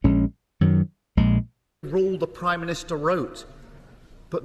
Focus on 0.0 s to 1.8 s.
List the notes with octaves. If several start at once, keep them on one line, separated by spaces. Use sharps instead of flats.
A#1 A#2 G#3 C#4
F#2 D#3 F#3
A#1 A#2 G#3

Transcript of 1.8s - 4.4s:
rule the Prime Minister wrote, but